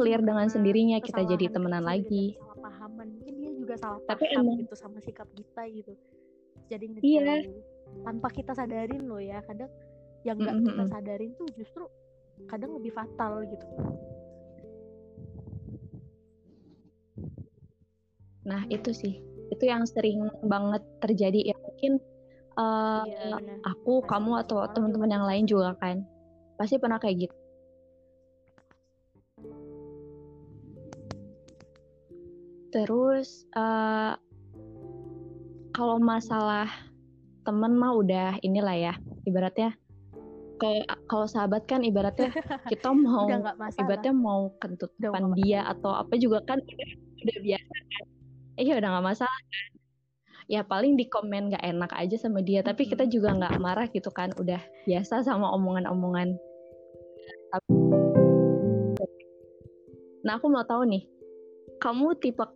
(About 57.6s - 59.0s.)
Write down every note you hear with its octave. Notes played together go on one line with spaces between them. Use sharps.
C3 E3 G3
D5
C3 E3 G3 C5
A2 G3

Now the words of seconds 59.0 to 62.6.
Nah aku mau tahu nih. Kamu tipe